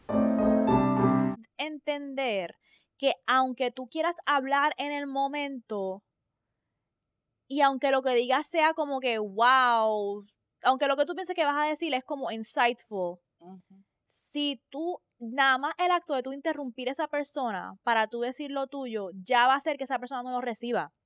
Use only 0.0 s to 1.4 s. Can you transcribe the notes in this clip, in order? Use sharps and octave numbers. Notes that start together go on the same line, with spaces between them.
A2 A3 C4 D#4 D5
A2 A3 C4 D#4 D#5
C3 G3 D4 A5
C3 G3 D4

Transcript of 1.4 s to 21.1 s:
entender que aunque tú quieras hablar en el momento y aunque lo que digas sea como que wow, aunque lo que tú pienses que vas a decir es como insightful, Si tú nada más el acto de tú interrumpir a esa persona para tú decir lo tuyo, ya va a hacer que esa persona no lo reciba.